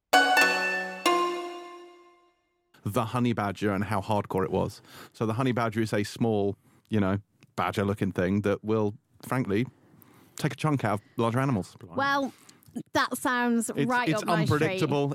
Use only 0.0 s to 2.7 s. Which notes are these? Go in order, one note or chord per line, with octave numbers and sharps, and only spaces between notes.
C#4 F#5
F#3 A5
F4